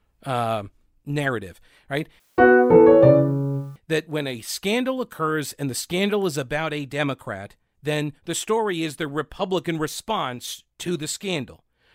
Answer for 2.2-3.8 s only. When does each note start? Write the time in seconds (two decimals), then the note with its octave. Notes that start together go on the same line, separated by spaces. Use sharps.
2.38 B3 F#4
2.70 E3 A4
2.86 C#5
3.02 C#3 D5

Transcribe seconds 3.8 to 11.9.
That when a scandal occurs and the scandal is about a Democrat, then the story is the Republican response to the scandal.